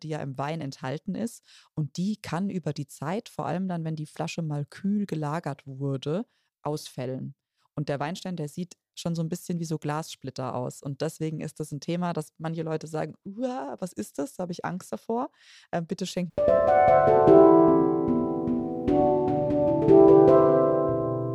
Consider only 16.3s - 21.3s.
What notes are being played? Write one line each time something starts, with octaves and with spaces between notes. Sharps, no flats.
D5
F#3 C5 E5
D5 F#5
D3 C5 E5
F#4 A4
E3 E4 G4
C4
B3
B3
D4 F#4
B2 D4
D4
D3 E4
A4
E4 G4
D3 G4 B4
C5 E5
C4
B2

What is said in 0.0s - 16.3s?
die ja im Wein enthalten ist. Und die kann über die Zeit, vor allem dann, wenn die Flasche mal kühl gelagert wurde, ausfällen. Und der Weinstein, der sieht schon so ein bisschen wie so Glassplitter aus. Und deswegen ist das ein Thema, dass manche Leute sagen, was ist das? Da habe ich Angst davor. Äh, bitte schenk